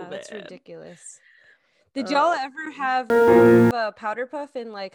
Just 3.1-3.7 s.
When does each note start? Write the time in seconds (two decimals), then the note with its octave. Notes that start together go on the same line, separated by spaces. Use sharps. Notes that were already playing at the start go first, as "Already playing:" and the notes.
Already playing: A#3 A#4
3.28 A#2 F3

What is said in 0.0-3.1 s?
Yeah, bad. That's ridiculous. Did y'all Uh, ever have